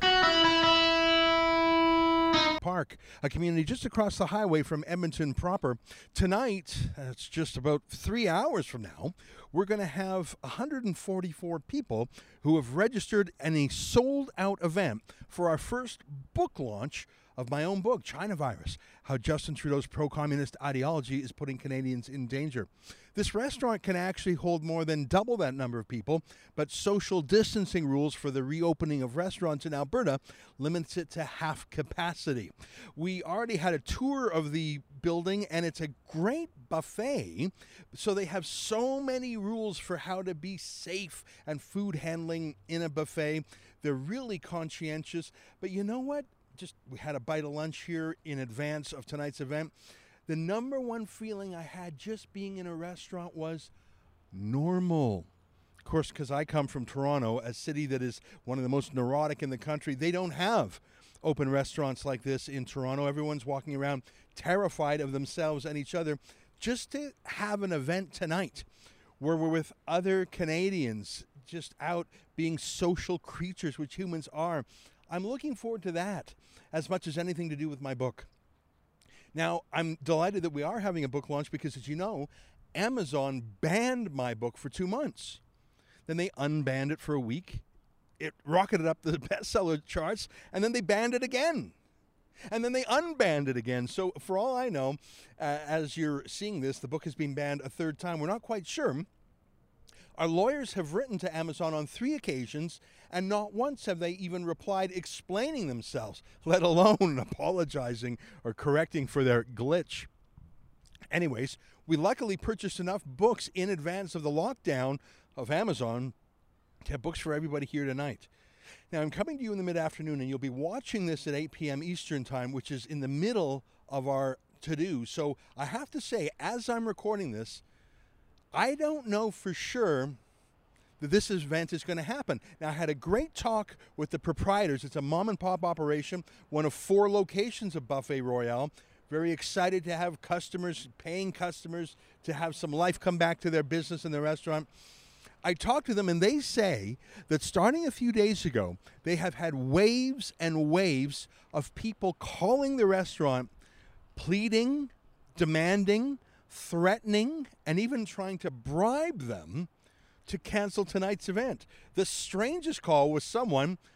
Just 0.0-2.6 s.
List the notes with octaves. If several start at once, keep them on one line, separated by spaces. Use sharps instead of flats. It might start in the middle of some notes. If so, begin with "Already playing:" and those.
F#4
E4
E4
E4
D#4